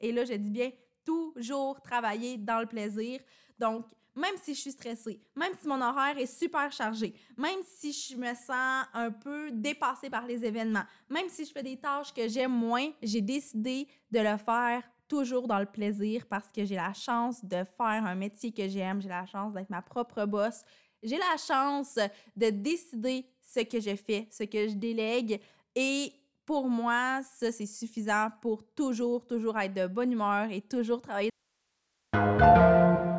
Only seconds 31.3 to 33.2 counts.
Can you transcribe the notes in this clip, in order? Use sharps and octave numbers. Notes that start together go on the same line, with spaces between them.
G#2 F4 G#4 B4
D2 B4 F5 A5
F3 A#4 E5